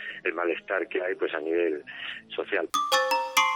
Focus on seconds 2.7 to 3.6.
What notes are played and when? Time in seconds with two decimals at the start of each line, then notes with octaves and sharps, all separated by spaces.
2.74 D6 D#6
2.92 C5 G#5 C#6 E6 A6
3.11 A#5
3.37 A5 C6 C#6 D#6 C7 D7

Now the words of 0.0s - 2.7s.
el malestar que hay pues a nivel social.